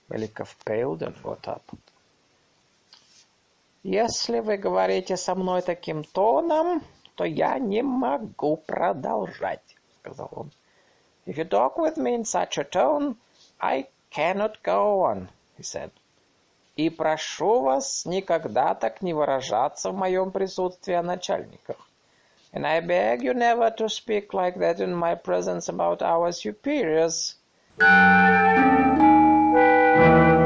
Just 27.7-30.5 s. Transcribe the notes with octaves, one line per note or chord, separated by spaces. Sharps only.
F#2 A4 G5 A5 F#6 G#6
D#2 C4 C#4
D#4 G#5
B4 G5
D#2 E3